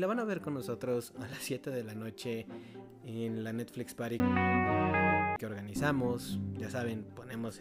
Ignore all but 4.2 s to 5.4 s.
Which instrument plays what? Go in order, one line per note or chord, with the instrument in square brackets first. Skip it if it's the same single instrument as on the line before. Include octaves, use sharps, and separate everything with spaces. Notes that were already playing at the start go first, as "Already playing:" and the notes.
Already playing: [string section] F#2 F#3 B3
[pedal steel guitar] F#4
[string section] F#2 D#3 F#3 D#4
[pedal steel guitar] G#4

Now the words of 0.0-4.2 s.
la van a ver con nosotros a las 7 de la noche en la Netflix Party